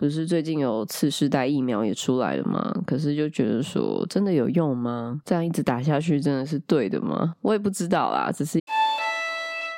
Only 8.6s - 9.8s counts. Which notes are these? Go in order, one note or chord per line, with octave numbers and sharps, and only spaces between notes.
A5
E5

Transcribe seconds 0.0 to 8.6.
不是最近有次世代疫苗也出来了吗？可是就觉得说，真的有用吗？这样一直打下去，真的是对的吗？我也不知道啦，只是。